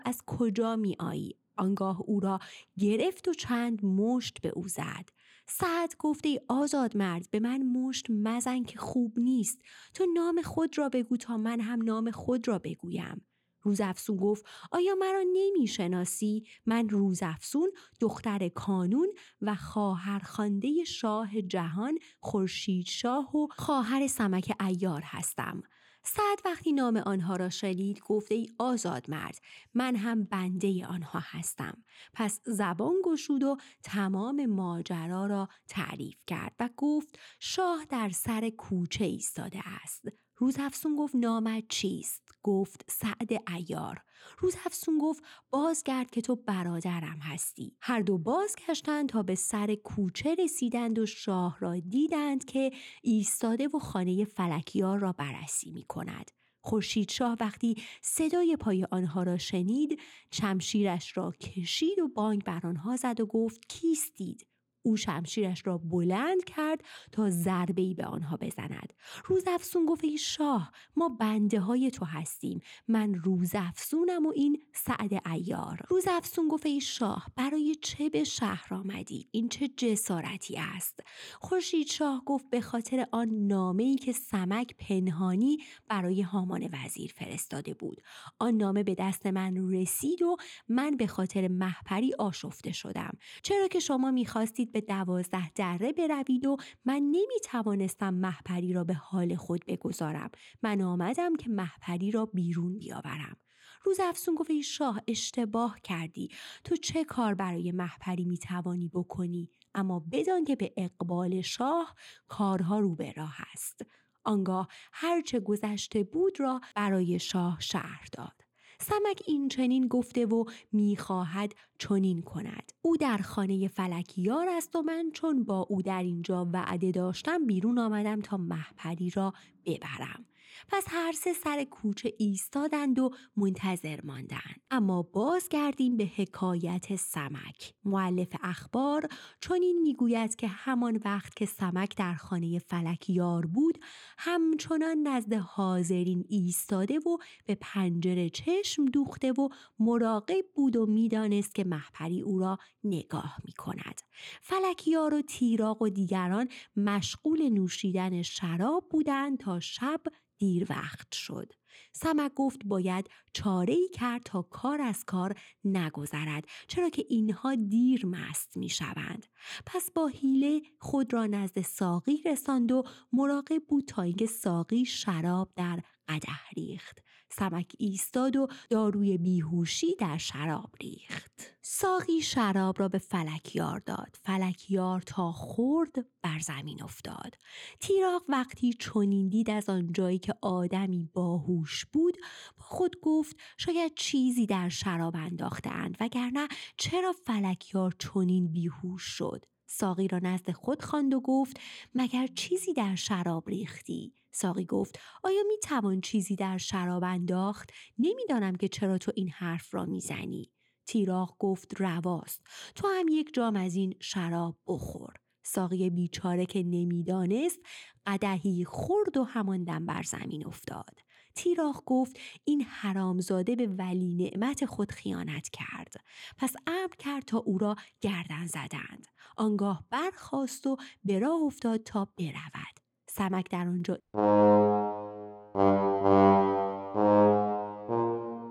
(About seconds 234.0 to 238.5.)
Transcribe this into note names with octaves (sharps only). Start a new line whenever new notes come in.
G#2
G2
G2
G#2
A#2